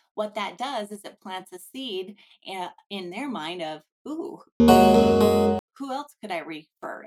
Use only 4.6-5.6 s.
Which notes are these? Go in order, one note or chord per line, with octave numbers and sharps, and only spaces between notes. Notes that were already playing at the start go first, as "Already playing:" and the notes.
Already playing: D#2
F#3 G#3 F#4
F#2
G#3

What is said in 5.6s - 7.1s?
who else could I refer?